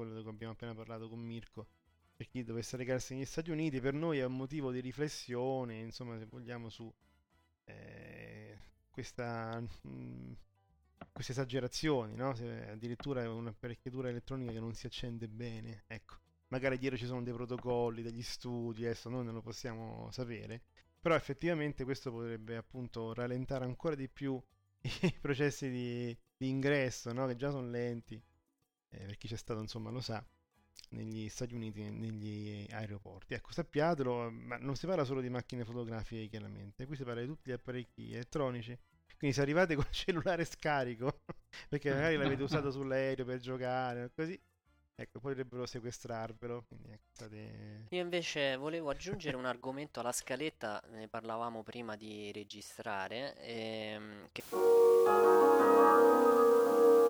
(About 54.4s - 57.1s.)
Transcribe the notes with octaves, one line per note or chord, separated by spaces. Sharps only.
D#3 F#3 A#3 F#4 A#4
A#2 G#3 F4 G#4
D#4 F#4
C#4 F4
A#2 F3 G#3 B3 D#4
A#3 C#4
B3
D#3 A#3 B3
A#3
B3
D#3 G#3 A#3 C#4
A#3 C#4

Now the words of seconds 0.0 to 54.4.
quello di cui abbiamo appena parlato con Mirko per chi dovesse recarsi negli Stati Uniti, per noi è un motivo di riflessione, insomma, se vogliamo, su eh, questa, mh, mm, queste esagerazioni, no? Se addirittura un'apparecchiatura elettronica che non si accende bene, ecco. Magari dietro ci sono dei protocolli, degli studi, adesso noi non lo possiamo sapere, però effettivamente questo potrebbe appunto rallentare ancora di più i processi di, di ingresso, no? che già sono lenti, eh, per chi c'è stato insomma lo sa negli Stati Uniti, negli aeroporti. Ecco, sappiatelo, ma non si parla solo di macchine fotografiche chiaramente, qui si parla di tutti gli apparecchi elettronici. Quindi se arrivate con il cellulare scarico, perché magari l'avete usato sull'aereo per giocare, così, ecco, potrebbero sequestrarvelo. Ecco, state... Io invece volevo aggiungere un argomento alla scaletta, ne parlavamo prima di registrare, ehm, che